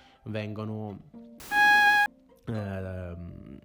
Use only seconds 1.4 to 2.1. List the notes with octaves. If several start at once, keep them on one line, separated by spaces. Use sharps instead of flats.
G#5